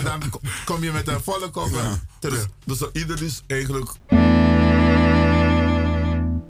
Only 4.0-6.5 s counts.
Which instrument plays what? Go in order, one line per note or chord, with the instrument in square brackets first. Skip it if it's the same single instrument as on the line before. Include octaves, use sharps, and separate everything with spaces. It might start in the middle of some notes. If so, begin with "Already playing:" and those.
[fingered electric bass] E2 A3 B3 [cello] E3 D4